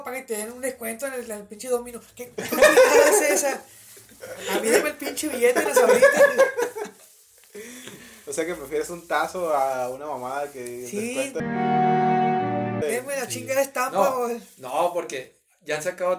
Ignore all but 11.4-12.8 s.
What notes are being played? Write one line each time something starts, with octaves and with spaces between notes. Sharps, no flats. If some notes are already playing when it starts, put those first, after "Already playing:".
Already playing: D#3 G3 A#3
F#4
A#2 G3 D4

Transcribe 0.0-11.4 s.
para que te den un descuento en el, en el pinche domino. ¿Qué cochinada es esa? A mí dame el pinche billete de las abritas. O sea que prefieres un tazo a una mamada que Sí, de-